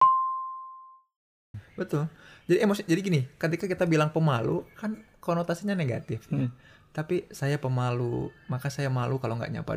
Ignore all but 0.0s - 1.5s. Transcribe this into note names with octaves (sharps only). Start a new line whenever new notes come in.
C6